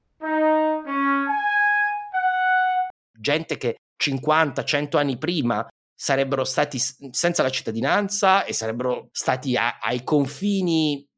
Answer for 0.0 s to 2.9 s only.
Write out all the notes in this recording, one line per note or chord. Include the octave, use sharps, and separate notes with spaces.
D#4
C#4
G#5
F#5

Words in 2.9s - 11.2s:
gente che 50-100 anni prima sarebbero stati senza la cittadinanza e sarebbero stati a, ai confini